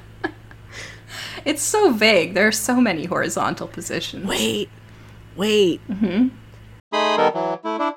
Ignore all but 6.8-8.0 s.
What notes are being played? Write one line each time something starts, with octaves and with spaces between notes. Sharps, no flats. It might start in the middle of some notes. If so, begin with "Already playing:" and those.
A3 D#4 G#4 B5 C6 D#6
D#3 G3 B3 D#4 A4 A#4
E3 F#3
A3 E4
D4 E4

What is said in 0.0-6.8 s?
it's so vague. There are so many horizontal positions. wait, wait. Mm-hmm.